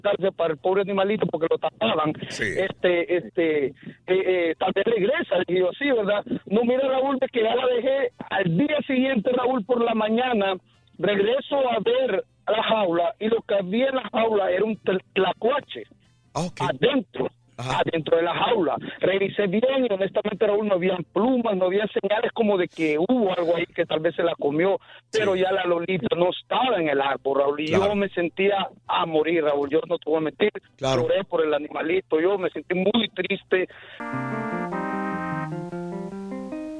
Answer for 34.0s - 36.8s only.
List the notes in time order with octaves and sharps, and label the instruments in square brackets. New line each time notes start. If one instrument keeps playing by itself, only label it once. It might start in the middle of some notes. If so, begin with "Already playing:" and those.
Already playing: [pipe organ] A#3 D4
[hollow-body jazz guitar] C3
A3
F3
[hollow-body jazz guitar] G3 [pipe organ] C4 D#4
[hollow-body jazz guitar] G3
F2
D#3
F3
F3
G3
G3
C4
D#4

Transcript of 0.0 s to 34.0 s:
cárcel para el pobre animalito porque lo tapaban, este, este, eh, eh, tal vez regresa, y yo, sí, ¿verdad? No, mira Raúl, de que ya la dejé. Al día siguiente, Raúl, por la mañana, regreso a ver la jaula y lo que había en la jaula era un tlacuache. Adentro. Adentro de la jaula. Revisé bien y honestamente, Raúl, no habían plumas, no había señales como de que hubo algo ahí que tal vez se la comió, pero ya la Lolita no estaba en el árbol, Raúl, y yo me sentía a morir, Raúl. Yo no te voy a mentir, lloré por el animalito, yo me sentí muy triste